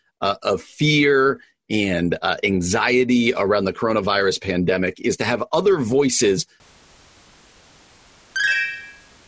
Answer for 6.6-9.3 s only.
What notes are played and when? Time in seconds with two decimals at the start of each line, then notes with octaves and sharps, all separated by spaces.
8.36 G6
8.40 G#6
8.44 A#6
8.48 E7
8.52 D7